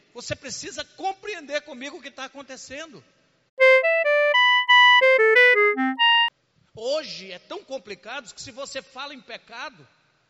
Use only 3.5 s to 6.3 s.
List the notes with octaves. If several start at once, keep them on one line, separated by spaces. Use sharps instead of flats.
C5
E5
D5
B5
B5
C5
A4
B4
G#4
C4
A#5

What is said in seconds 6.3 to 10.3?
Hoje é tão complicado que se você fala em pecado,